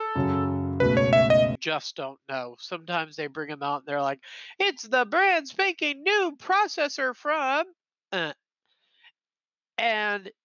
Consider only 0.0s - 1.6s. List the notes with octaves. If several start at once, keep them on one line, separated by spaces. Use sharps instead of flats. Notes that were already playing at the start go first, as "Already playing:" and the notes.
Already playing: A4
F#2 C#3 F#3
C#2 B2 A3 B4
C#5
E5
D#5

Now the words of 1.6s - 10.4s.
just don't know. Sometimes they bring them out and they're like, it's the brand spanking new processor from, uh, and